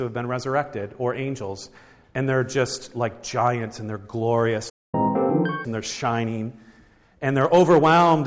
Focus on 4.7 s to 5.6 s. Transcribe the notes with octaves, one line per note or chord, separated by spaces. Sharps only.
G#1 A#2 E3 G#3 C4 A#5
A#3 C4 C#4 G4 A4 B4
D3 D#3 F3
C#6 G6